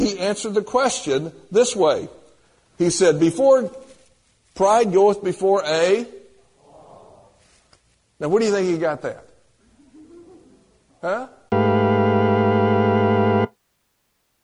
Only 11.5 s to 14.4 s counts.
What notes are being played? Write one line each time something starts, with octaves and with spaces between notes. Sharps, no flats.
G#2 A3 G4 B4 F5